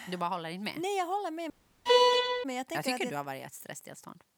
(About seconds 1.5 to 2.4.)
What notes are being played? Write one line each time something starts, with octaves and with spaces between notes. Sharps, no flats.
B4